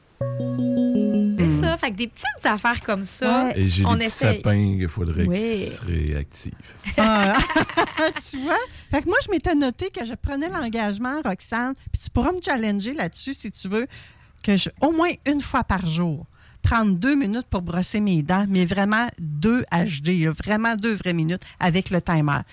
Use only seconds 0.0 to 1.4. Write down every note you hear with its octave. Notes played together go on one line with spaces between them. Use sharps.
B2 C#5
B3
B3
B3
G#3
G#3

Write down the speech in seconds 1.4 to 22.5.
C'est ça. Fait que des petites affaires comme ça. Et j'ai des petits sapins qu'il faudrait qu'ils soient réactifs. Ah. tu vois? Fait que moi, je m'étais noté que je prenais l'engagement, Roxane, puis tu pourras me challenger là-dessus si tu veux, que je, au moins une fois par jour, prendre deux minutes pour brosser mes dents, mais vraiment deux HD, vraiment deux vraies minutes avec le timer.